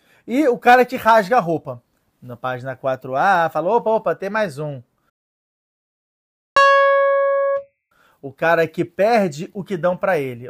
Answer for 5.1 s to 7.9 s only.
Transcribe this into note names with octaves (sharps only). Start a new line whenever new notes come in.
C#5